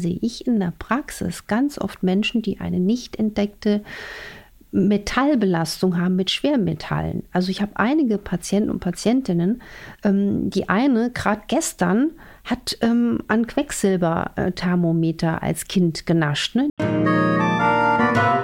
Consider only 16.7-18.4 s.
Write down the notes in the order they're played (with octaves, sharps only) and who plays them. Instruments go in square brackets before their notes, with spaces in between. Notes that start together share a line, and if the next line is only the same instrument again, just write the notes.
[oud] D#2 A#2 [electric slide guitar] F3 G#3 D#4
[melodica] C#5 D#5
A5 D6
D4 A#4 F5
[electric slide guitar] A#3 B3 [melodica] F#4 D5 B5
[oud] C3 F4 [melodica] B4 E5